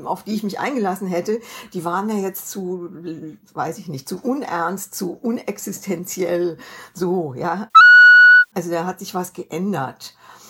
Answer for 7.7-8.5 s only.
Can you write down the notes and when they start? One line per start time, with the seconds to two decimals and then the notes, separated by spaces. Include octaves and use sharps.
7.75 E6
7.81 F#6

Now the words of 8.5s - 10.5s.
Also da hat sich was geändert.